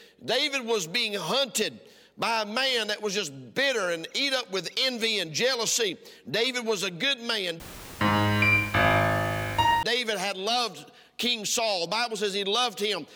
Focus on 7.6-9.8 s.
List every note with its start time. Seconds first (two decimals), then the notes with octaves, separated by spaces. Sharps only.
8.01 G#2
8.42 D7
8.74 G#1
9.58 A#5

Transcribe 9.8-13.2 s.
David had loved King Saul. The Bible says he loved him.